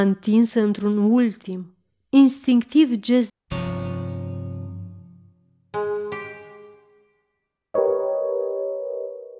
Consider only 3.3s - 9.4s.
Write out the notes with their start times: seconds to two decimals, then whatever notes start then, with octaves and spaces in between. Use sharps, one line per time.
3.51 G2 C3 F3 C#5
5.74 G#3
6.12 G4
7.74 G4 A#4 B4 C#5 D#5